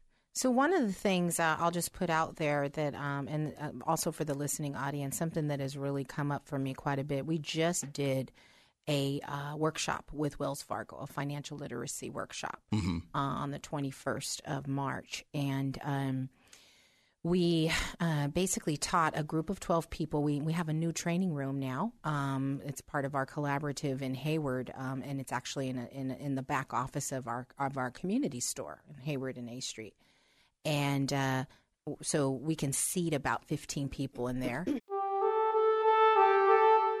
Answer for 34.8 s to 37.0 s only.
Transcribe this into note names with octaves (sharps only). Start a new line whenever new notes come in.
G4
A4
A4
A4
G4
A4